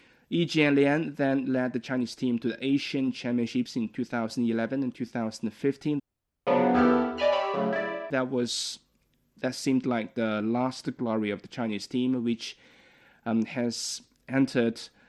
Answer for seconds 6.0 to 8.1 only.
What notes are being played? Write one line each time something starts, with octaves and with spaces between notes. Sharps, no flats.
C#3 F3 F#3 B3 D4
D#2 B3 E4 G4 A4 F6
D5 D#5 G#5 B5 F6 F#6
G4 C#5 D5 B5 E6
A2 C#3 F#3
E4 D5